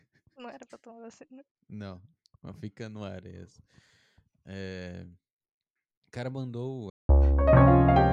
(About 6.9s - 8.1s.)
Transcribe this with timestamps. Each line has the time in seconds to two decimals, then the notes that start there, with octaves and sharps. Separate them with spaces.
7.09 C#2
7.38 C#5
7.47 D#5
7.53 C3 F3 C#4 C#5
7.67 F4 F5
7.88 F5
7.96 G4 G5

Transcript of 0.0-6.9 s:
Não era pra tomar vacina. Não, mas fica no ar essa. É... O cara mandou